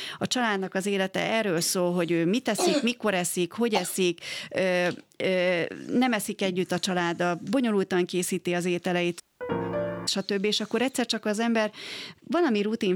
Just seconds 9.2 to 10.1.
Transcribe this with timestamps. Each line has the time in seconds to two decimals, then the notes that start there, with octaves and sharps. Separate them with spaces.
9.41 B4
9.49 A1 A2 F3 A#4
9.73 D5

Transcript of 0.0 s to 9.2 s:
a családnak az élete erről szól, hogy ő mit eszik, mikor eszik, hogy eszik, nem eszik együtt a családdal, bonyolultan készíti az ételeit,